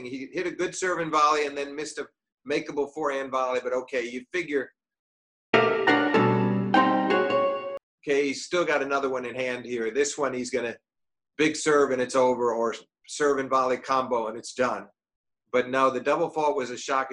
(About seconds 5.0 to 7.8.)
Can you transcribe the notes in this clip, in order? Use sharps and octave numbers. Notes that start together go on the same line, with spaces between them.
G4 A4 A#4 E5 F5
C#4 D4 A#4 F5 F#5 A#5
B2 G3 C#4 A4
G3 C4 D#4 G5
F#4 G#4 C#5
C#5